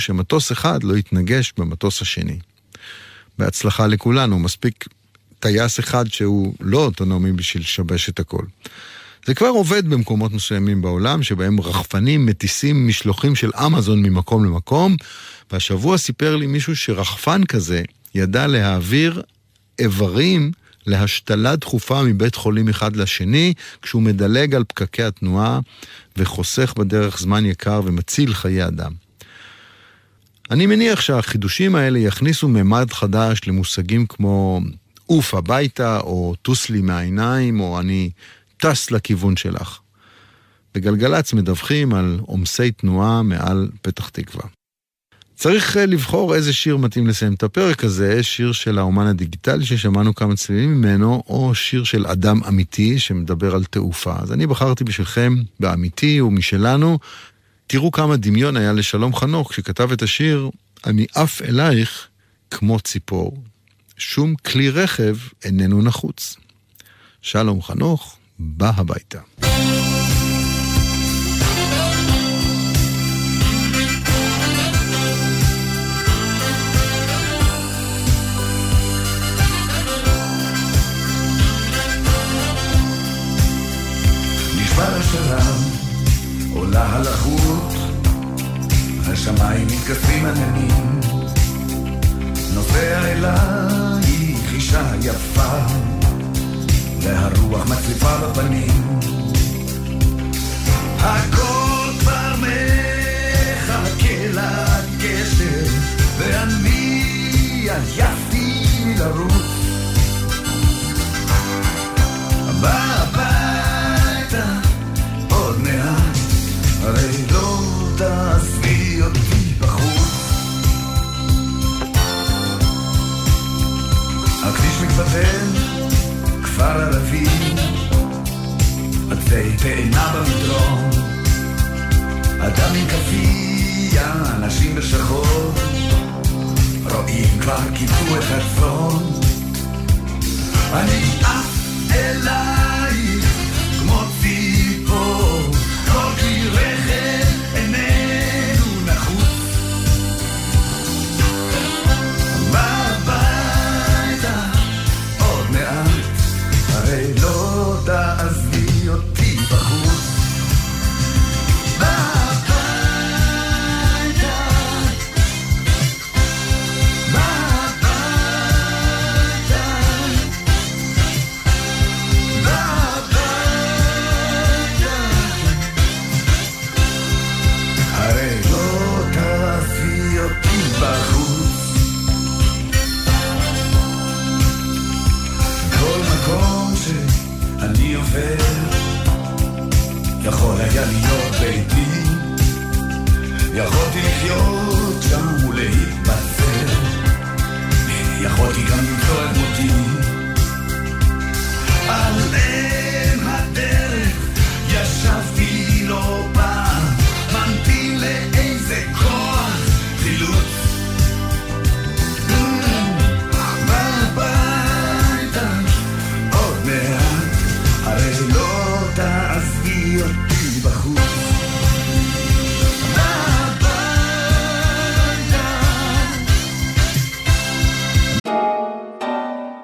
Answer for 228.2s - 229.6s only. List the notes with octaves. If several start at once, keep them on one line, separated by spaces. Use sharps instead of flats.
A3 A#3 F#4 G#4 D#5
B3 C#4 D5 D#5 G5 A5